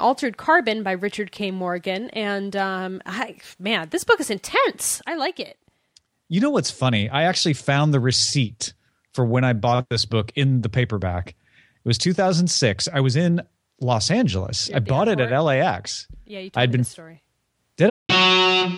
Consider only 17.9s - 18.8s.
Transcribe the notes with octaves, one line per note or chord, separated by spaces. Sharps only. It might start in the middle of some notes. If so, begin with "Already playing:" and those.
F#3 F#4